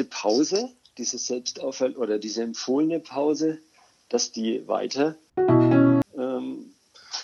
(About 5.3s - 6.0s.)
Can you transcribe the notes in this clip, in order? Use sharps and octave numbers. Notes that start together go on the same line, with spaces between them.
F#4
B2 E4
C#4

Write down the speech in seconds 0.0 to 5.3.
Pause, diese Selbstaufhalt oder diese empfohlene Pause, dass die weiter,